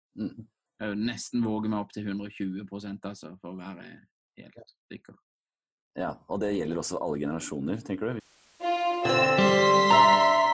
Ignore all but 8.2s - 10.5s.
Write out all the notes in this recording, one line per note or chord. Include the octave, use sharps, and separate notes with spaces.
F4
D3 C4 E6
G3 C6 B6
D4 E5 A#5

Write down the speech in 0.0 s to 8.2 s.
Mm. Jeg nesten våge meg opp til 120 altså, for å være helt sikker. Ja, og det gjelder også alle generasjoner, tenker du?